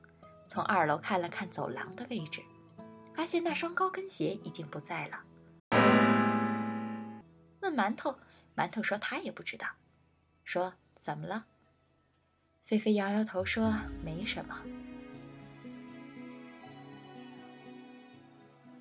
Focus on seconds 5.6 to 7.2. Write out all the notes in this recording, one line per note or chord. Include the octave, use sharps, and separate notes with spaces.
A2 G3 G#3 B3 C4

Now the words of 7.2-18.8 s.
问馒头，馒头说他也不知道。说怎么了？菲菲摇摇头说没什么。